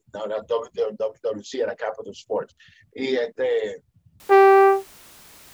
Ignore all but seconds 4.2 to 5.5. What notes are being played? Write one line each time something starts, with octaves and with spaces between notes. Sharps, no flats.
G4